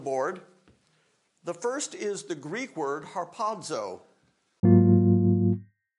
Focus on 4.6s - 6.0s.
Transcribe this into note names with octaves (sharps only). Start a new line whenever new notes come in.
G#2 F#3 A#3 F4